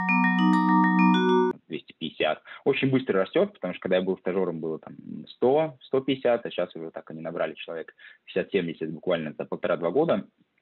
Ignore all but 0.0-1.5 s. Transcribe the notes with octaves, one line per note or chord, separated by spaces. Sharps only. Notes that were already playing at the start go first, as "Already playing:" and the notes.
Already playing: F#3 A#5 D6
B3
F#3
D#4
F#3 A#5 D6
F#3
F#3
B3
F#4
F#4